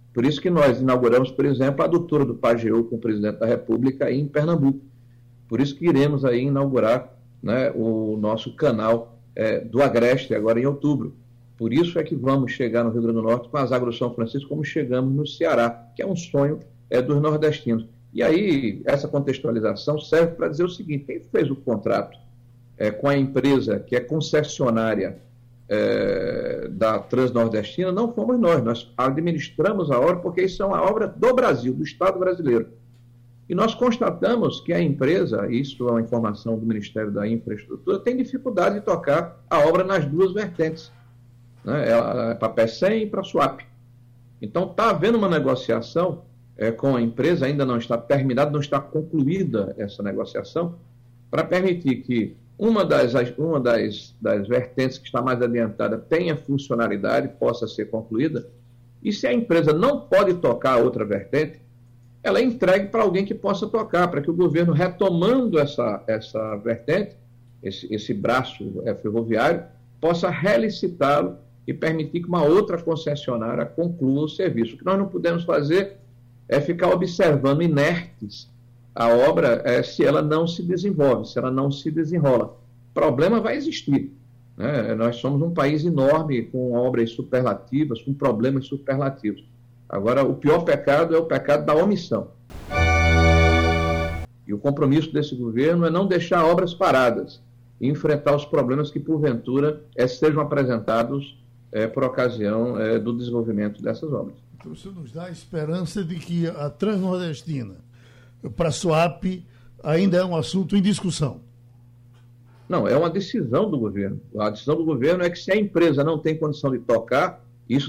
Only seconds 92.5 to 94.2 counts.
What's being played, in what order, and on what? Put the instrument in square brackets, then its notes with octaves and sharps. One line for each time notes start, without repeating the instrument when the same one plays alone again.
[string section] E2 D5 F#5 D6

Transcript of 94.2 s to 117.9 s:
E o compromisso desse governo é não deixar obras paradas e enfrentar os problemas que, porventura, é, sejam apresentados é, por ocasião é, do desenvolvimento dessas obras. Então, isso nos dá a esperança de que a Transnordestina, para a SWAP, ainda é um assunto em discussão. Não, é uma decisão do governo. A decisão do governo é que se a empresa não tem condição de tocar, isso